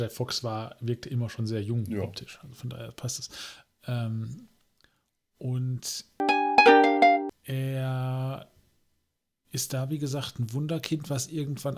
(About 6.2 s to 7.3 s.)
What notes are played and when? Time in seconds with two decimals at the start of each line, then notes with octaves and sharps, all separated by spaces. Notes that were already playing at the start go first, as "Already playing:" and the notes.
Already playing: D4 G4
6.29 G#5
6.58 G#5
6.66 D4 G4 A#4 G5
6.84 F5
7.02 F5